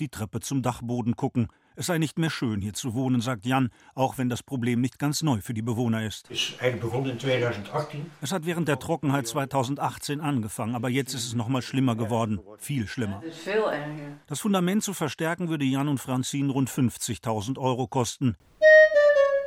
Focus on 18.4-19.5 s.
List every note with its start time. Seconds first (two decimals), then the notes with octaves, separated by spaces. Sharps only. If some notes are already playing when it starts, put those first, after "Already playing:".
18.62 D#5
18.94 D5
19.15 C#5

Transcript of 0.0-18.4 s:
die Treppe zum Dachboden gucken. Es sei nicht mehr schön, hier zu wohnen, sagt Jan, auch wenn das Problem nicht ganz neu für die Bewohner ist. is eigenlijk begonnen in 2018. Es hat während der Trockenheit 2018 angefangen, aber jetzt ist es noch mal schlimmer geworden. Viel schlimmer. Das Fundament zu verstärken würde Jan und Franzin rund 50.000 Euro kosten.